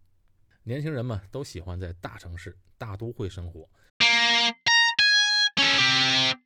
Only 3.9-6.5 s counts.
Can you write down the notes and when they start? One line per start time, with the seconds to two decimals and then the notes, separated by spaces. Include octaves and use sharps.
4.02 A#3
4.68 A#5
4.99 G#5
5.59 C#4 A4
5.78 C4 G4